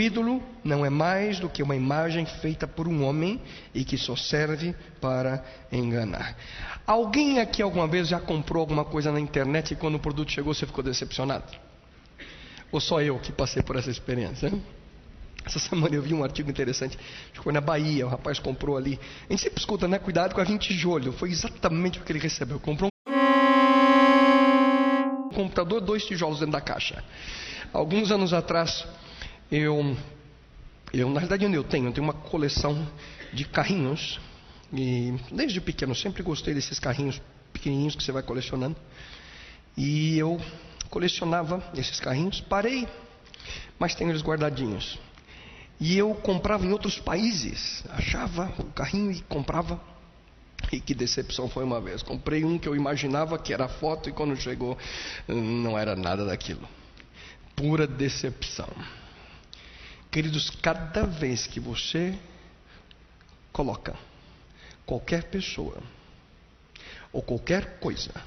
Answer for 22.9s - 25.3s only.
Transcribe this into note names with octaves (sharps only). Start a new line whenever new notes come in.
C4 C#4